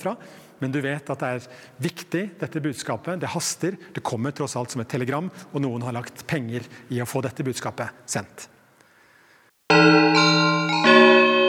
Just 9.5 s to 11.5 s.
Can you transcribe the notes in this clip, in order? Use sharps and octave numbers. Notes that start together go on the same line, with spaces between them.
E3 D#4 D5 A#5
A5 C6 F6
G#5 A#5
A#3 F#4 C#5 G7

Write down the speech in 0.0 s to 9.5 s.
fra, men du vet at det er viktig, dette budskapet. Det haster. Det kommer tross alt som et telegram, og noen har lagt penger i å få dette budskapet sendt.